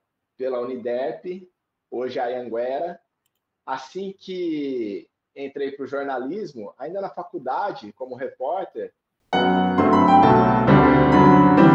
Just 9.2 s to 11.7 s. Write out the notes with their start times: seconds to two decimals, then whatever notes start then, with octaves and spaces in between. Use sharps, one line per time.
9.33 F#2 F#3 B3 F#5
9.78 G2 F#3 A3 C4 C6
9.93 B5
10.08 G5
10.22 B1 B2 F#3 A3 A5
10.67 D2 D3 G3 C4
11.12 F#2 D3 F#3 B5
11.57 E3 G3 C4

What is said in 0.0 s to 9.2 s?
pela Unidep, hoje a Anguera. Assim que entrei para o jornalismo, ainda na faculdade, como repórter,